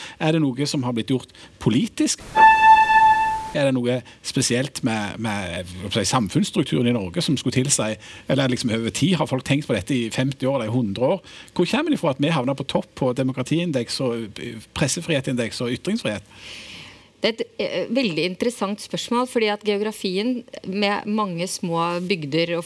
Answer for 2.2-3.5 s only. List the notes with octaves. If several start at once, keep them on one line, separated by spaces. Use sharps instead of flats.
A5